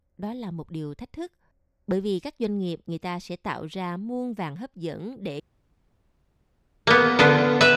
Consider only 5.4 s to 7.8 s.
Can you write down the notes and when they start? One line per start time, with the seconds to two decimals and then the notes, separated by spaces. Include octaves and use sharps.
6.87 A#3 B3
7.19 D3 B3 F4
7.61 B4 E5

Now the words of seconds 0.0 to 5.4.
đó là một điều thách thức. Bởi vì các doanh nghiệp người ta sẽ tạo ra muôn vàng hấp dẫn để